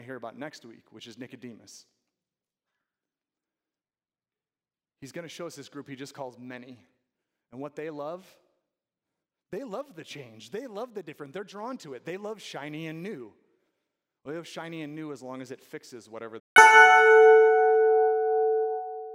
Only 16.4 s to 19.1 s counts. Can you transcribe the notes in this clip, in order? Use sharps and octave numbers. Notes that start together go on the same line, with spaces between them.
A4 F#5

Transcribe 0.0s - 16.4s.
to hear about next week, which is Nicodemus. He's going to show us this group he just calls many. And what they love they love the change. They love the different. They're drawn to it. They love shiny and new. They love shiny and new as long as it fixes whatever